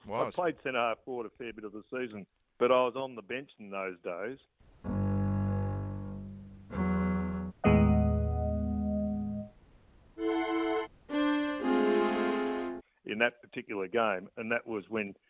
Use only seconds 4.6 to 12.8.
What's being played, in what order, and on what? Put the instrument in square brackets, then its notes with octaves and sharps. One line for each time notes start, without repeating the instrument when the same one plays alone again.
[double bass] G1 G2
E2 F#3
[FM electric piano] D#2 A2 G#3 B3 D#5 F#5
[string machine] E4 A4 F#5 C6
[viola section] D4 C5
G#3 A3 C4 F4 G#4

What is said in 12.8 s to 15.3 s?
in that particular game, and that was when